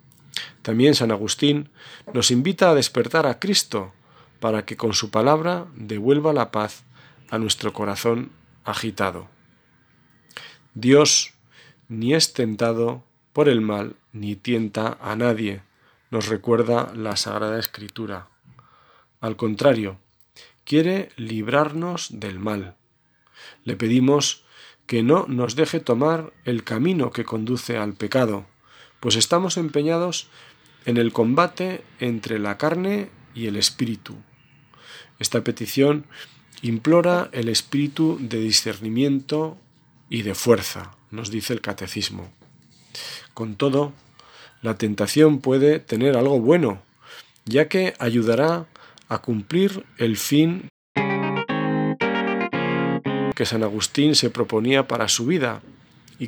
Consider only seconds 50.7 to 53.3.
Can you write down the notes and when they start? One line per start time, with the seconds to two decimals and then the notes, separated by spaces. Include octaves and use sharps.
50.97 C#3 G3 C#4 G#4
51.10 G4
51.23 D#4
51.36 A#4
51.49 D#3 G#3 C4 C#5
52.01 G3 A#3 C#4 A#4
52.15 A#4
52.27 G4
52.41 F4
52.53 C#3 F3 A#3 C#4 F4
53.06 C#3 G#3 C4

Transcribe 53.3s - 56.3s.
que San Agustín se proponía para su vida, y